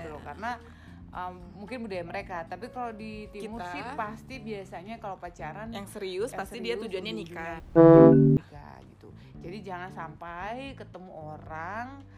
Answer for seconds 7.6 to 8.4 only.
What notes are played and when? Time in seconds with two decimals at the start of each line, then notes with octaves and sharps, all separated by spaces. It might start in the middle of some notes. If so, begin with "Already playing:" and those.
7.76 D3 E3
7.94 A#3 C#4 G4
8.12 D3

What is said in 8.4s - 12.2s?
nikah gitu. Jadi jangan sampai ketemu orang